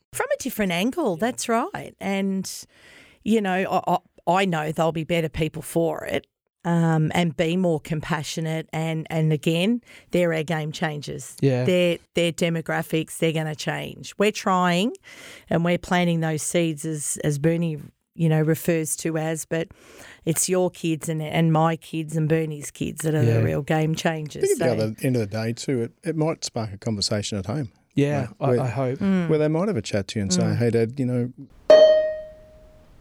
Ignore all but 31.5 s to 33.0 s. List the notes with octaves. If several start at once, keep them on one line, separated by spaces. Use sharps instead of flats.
D#5